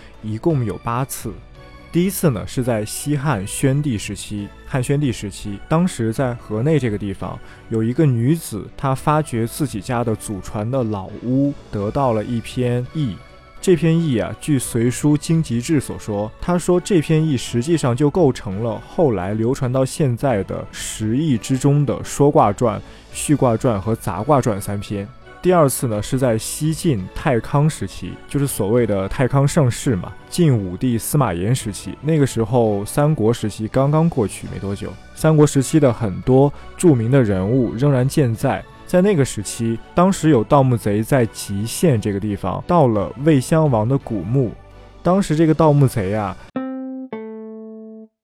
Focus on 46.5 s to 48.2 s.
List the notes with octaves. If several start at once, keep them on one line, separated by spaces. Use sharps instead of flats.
C4
A3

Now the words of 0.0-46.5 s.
一共有八次。第一次呢，是在西汉宣帝时期。汉宣帝时期，当时在河内这个地方，有一个女子，她发掘自己家的祖传的老屋，得到了一篇易。这篇易啊，据《隋书经籍志》所说，他说这篇易实际上就构成了后来流传到现在的十易之中的说卦传、序卦传和杂卦传三篇。第二次呢，是在西晋太康时期，就是所谓的太康盛世嘛。晋武帝司马炎时期，那个时候三国时期刚刚过去没多久，三国时期的很多著名的人物仍然健在。在那个时期，当时有盗墓贼在吉县这个地方盗了魏襄王的古墓，当时这个盗墓贼啊。